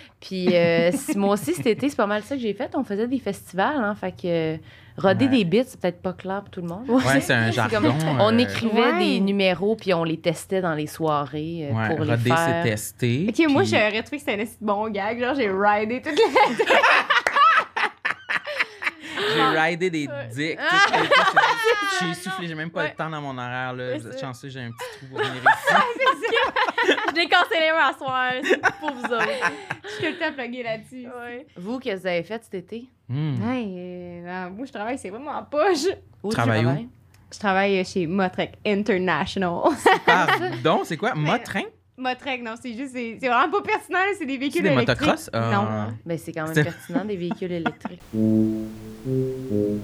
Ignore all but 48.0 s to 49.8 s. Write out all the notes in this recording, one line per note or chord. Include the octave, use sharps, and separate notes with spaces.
A2
C3
G#2